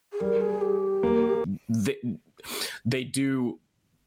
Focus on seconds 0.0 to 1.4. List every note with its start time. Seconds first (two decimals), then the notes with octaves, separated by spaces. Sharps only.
0.12 G#4
0.20 G3 A#4
0.41 G#4
0.61 G4
1.03 A#3